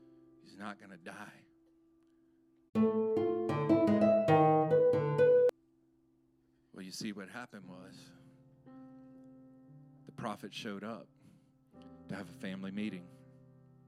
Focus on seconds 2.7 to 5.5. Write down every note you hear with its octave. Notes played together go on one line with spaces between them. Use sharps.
A3
F4
D3
E4
G#3
E5
D#3
B4
D3
B4